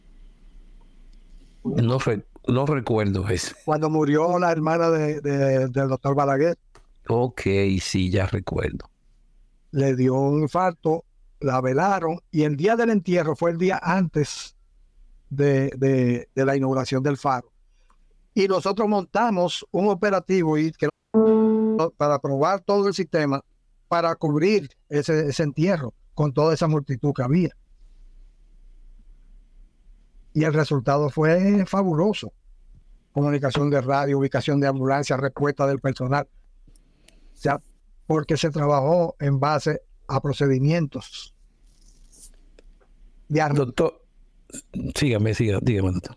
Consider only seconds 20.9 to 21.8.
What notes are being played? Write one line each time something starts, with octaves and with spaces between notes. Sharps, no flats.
A3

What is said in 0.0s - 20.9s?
No, no recuerdo eso. Cuando murió la hermana de, del doctor Balaguer. Ok, sí, ya recuerdo. Le dio un infarto, la velaron y el día del entierro fue el día antes de, la inauguración del faro. Y nosotros montamos un operativo y